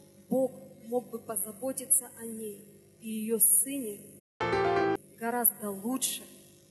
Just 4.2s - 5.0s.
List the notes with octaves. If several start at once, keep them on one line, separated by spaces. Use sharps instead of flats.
A#2 F3 A4
G4
F4
A2 E3 G4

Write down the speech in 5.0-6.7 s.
гораздо лучше,